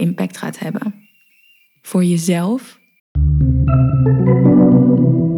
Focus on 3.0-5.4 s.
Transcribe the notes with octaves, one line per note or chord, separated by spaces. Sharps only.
D2
C3
C3 E5
C3
A4
F#3
B4
B3 D4
C3
E3